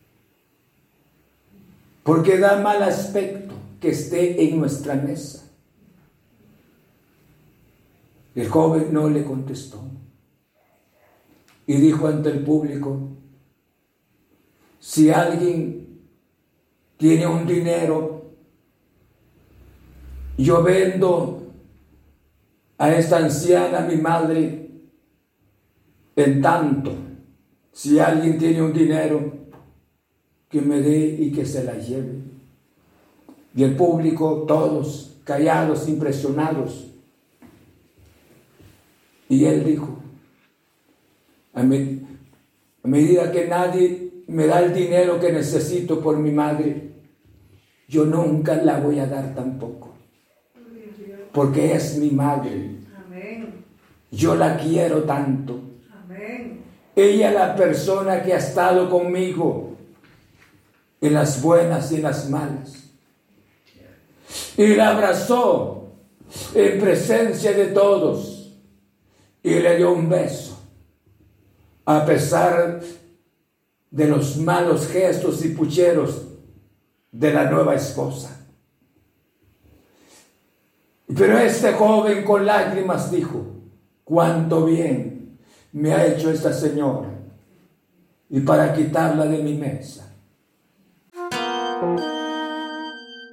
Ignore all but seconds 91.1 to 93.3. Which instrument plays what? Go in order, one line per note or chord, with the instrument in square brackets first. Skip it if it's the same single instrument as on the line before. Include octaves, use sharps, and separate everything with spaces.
[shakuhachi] F4
[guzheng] A#3 B3 [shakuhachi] F4 [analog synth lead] G6
[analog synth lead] F3
[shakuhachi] D#4 [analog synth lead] G6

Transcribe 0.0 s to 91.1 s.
Porque da mal aspecto que esté en nuestra mesa. El joven no le contestó y dijo ante el público, si alguien tiene un dinero, yo vendo a esta anciana, mi madre, en tanto, si alguien tiene un dinero, que me dé y que se la lleve. Y el público, todos callados, impresionados. Y él dijo, a, medida que nadie me da el dinero que necesito por mi madre, yo nunca la voy a dar tampoco. Porque es mi madre. Yo la quiero tanto. Ella es la persona que ha estado conmigo en las buenas y las malas. Y la abrazó en presencia de todos y le dio un beso, a pesar de los malos gestos y pucheros de la nueva esposa. Pero este joven con lágrimas dijo, cuánto bien me ha hecho esta señora y para quitarla de mi mesa